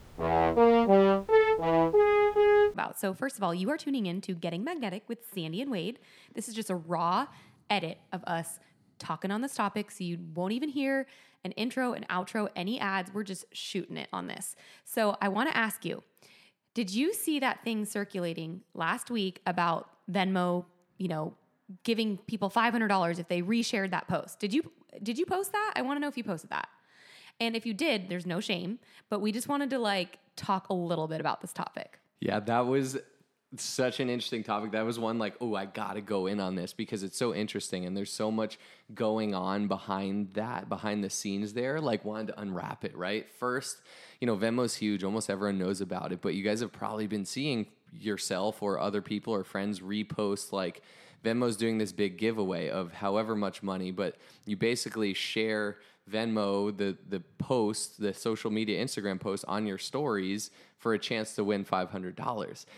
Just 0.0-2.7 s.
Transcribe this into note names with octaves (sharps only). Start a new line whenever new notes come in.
E2
A#3
G3
A4
E3
G#4
G#4